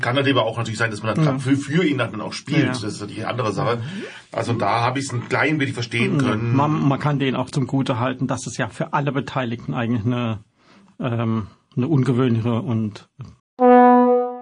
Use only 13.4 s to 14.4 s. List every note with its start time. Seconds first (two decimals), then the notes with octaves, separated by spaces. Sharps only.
13.61 B3